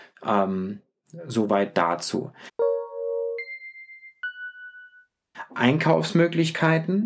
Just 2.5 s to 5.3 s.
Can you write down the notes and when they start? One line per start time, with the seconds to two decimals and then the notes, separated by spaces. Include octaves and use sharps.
2.59 A#4 C#5
3.38 C7
4.23 F#6